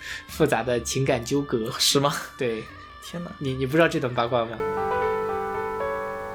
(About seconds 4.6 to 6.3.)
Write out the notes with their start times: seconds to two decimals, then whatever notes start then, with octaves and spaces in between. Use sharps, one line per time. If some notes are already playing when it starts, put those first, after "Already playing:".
Already playing: G2 D3 F#3 A4 B4
4.77 G4
4.91 B4
5.02 A4
5.29 G4
5.54 A4
5.80 C#5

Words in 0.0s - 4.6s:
复杂的情感纠葛。是吗？对天哪，你，你不知道这段八卦吗？